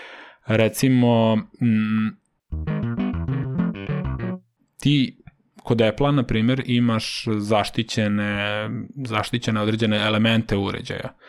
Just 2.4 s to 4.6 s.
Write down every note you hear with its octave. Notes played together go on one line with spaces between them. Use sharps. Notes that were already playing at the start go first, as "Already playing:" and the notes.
D#2
D#3 G#3
A#2
G3 B3
E2
C3 D#3
C3
F3 A3 C4
G2
D3 F#3
C2
A#2 F#3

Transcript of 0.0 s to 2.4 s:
Recimo, m,